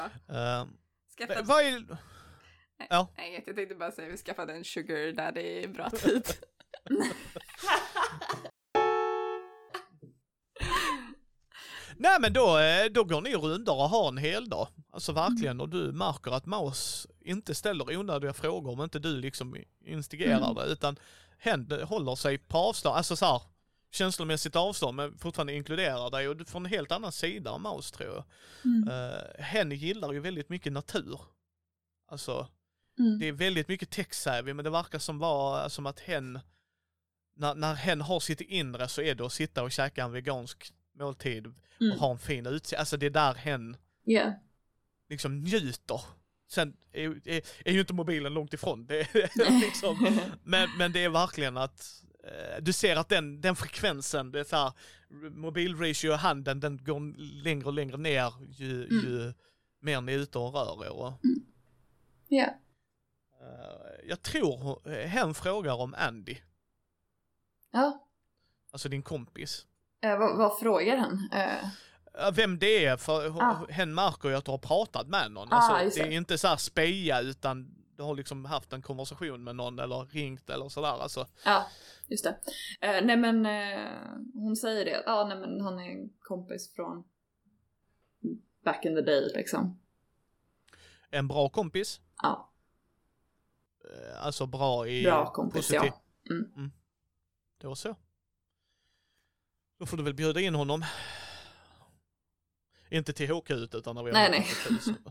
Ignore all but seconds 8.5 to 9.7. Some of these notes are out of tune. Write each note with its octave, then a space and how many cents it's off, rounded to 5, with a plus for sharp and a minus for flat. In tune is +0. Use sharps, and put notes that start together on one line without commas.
F#4 -5 A4 +0 G#5 +5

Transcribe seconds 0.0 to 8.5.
Uh, Skaffa... vad är... Ja. Nej, jag tänkte bara säga vi skaffade en sugar daddy bra tid.